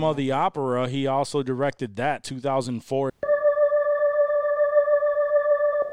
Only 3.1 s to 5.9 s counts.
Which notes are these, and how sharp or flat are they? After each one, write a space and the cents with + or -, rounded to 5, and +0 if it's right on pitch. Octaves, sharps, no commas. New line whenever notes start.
D5 -5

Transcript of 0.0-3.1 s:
of the Opera, he also directed that. 2004